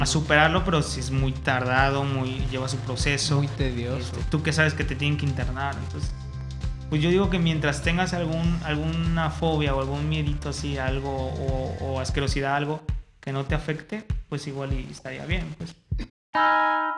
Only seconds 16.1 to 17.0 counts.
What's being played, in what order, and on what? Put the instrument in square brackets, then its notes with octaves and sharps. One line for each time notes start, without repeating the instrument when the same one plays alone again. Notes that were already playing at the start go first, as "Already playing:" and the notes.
[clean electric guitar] D#4 [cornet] G#5 [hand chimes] B5 E6 F6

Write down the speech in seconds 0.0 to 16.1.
a superarlo, pero si es muy tardado, muy lleva su proceso. Muy tedioso. Este, tú que sabes que te tienen que internar, entonces pues yo digo que mientras tengas algún alguna fobia o algún miedito así, algo o, o asquerosidad, algo que no te afecte, pues igual y estaría bien, pues.